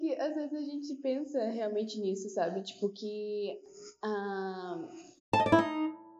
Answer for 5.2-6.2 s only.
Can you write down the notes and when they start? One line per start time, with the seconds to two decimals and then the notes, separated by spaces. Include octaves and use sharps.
5.33 A5
5.40 D#5
5.46 D5
5.52 E4
5.58 D#4